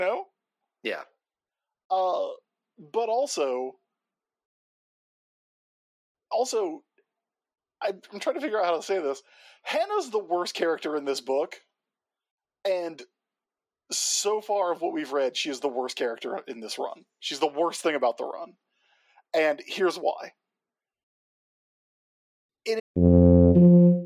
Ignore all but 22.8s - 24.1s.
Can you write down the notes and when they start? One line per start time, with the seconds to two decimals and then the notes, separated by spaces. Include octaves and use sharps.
22.97 F2
23.55 F3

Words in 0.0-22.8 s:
know. yeah. Uh, but also, also, I'm trying to figure out how to say this. Hannah's the worst character in this book, and so far of what we've read, she is the worst character in this run. She's the worst thing about the run. And here's why. And